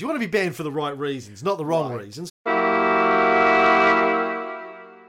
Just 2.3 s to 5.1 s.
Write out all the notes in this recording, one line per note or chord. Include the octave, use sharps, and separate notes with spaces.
F#3 A#3 E4 F#4 G4